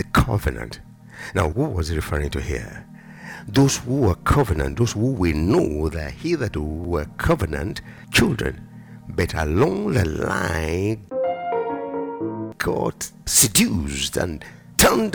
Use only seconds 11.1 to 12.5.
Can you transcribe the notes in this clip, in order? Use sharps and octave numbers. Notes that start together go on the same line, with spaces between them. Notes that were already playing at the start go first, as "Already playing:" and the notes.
C4
F5
A#4
C#4
A#4
A2